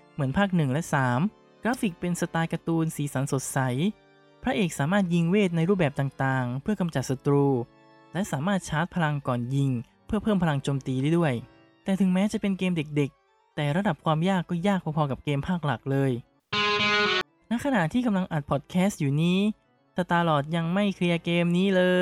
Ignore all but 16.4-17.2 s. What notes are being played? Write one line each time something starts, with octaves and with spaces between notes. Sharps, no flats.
G#3
G#3
F#3